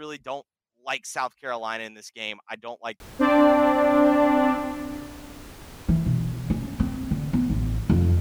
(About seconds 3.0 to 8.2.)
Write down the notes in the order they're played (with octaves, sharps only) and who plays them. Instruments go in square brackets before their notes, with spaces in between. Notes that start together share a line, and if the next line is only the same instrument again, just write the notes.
[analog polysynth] C4 D4 D5
[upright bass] E3
B2
C#4
C4
D3
B3
A1
F2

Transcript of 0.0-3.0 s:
really don't like South Carolina in this game. I don't like